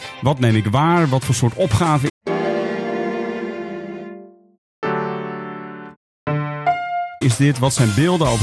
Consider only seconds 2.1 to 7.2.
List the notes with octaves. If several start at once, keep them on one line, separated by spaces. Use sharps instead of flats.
E2 G2 G3 A3 A#3 F4 G4 D5
D3 F#3 A3 D4 G4 A4
D3
F5